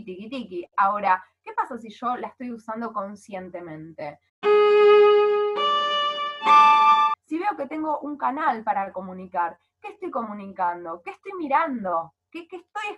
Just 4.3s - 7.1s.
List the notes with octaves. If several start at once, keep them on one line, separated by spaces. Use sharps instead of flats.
G#4
D5
A5 D6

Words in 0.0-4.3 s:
tiki, tiki. Ahora, ¿qué pasa si yo la estoy usando conscientemente?